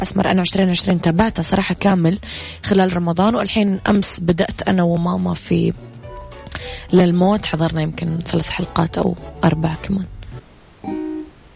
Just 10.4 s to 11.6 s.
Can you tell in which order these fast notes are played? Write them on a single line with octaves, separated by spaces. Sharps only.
G5 D#4 F#4